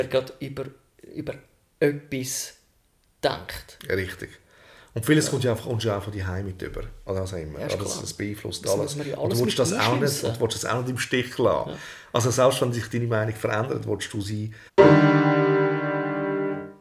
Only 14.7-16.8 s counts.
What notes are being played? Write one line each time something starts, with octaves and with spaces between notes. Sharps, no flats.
D3 D#3 G3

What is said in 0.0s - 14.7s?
Man gerade über, über etwas denkt. Ja, richtig. Und vieles kommt ja einfach, ja auch von die mit über. Oder auch immer. Ja, das, das beeinflusst Das alles. ja und alles du willst das, auch nicht, und willst das auch nicht im Stich lassen. Also selbst wenn sich deine Meinung verändert, willst du sie,